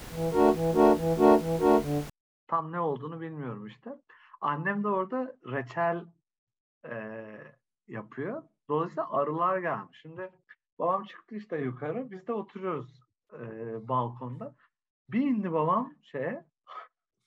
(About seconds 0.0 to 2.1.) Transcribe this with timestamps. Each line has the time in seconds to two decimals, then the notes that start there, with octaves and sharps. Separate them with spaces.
0.11 E3
0.32 A3 D4 F#4 A#4
0.54 E3
0.74 A3 D4 F#4 A#4
0.96 E3
1.18 A3 D4 F#4 A#4
1.39 E3
1.60 A3 D4 F#4 A#4
1.81 D3